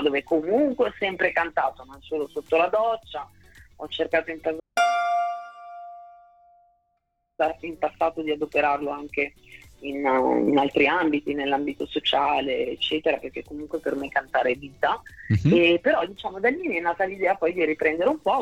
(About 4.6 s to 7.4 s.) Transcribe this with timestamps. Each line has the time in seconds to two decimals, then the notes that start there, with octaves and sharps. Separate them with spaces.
4.77 F5 D6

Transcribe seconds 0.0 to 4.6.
dove comunque ho sempre cantato, non solo sotto la doccia. Ho cercato in,